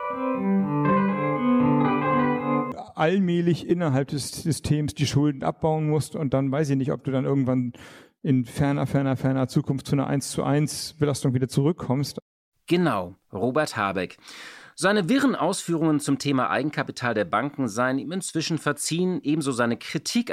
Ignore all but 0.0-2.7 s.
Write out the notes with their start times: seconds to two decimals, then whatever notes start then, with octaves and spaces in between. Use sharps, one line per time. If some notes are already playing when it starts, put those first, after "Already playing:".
Already playing: B4 D5
0.10 C4
0.35 G3
0.59 D3
0.85 G3 C5
0.97 B4
1.08 D3 G#4 C5
1.35 B3
1.60 D3
1.80 G#4
1.85 D3 G4 B4
2.02 G#4 C5
2.10 B3
2.18 G4 B4
2.35 D3 G#4 C5